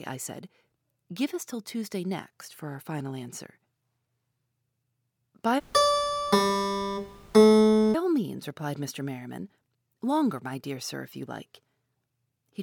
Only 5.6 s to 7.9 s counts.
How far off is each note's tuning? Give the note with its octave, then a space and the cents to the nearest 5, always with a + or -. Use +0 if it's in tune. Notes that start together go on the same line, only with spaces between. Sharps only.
D5 -20
G3 +20
A3 -30